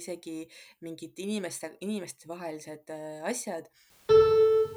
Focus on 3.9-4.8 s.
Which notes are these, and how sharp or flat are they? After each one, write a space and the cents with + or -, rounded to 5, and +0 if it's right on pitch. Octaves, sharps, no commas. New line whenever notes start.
A4 +0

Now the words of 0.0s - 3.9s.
isegi mingid inimeste, inimeste vahelised äh, asjad,